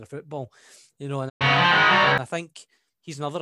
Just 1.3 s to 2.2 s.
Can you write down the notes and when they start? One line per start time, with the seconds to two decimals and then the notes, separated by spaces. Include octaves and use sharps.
1.41 C#3 B3
1.58 F3
1.72 D#3 G#3
1.89 F#3 G3
2.02 C#2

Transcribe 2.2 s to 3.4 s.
I think he's another